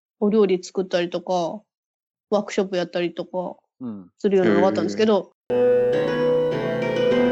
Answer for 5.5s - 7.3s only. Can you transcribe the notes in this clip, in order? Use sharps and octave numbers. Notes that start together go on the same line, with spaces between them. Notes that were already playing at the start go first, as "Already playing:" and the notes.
Already playing: B2 G3 A3 B3
D#3 G#3 C#4 C#5
B4
C3 E3 A3 C#4
A#4
B4
B2 G3 C4 C5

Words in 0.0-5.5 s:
お料理作ったりとか、ワークショップやったりとか。するようなのがあったんですけど、